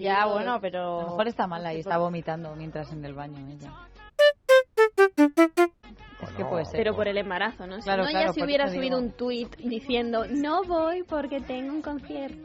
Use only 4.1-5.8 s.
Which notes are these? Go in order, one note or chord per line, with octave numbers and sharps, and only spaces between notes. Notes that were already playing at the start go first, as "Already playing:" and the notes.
D5
C5
A4
G4
D4
E4
F4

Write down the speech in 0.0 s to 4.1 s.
Ya, bueno, pero... A lo mejor está mala y está vomitando mientras en el baño ella.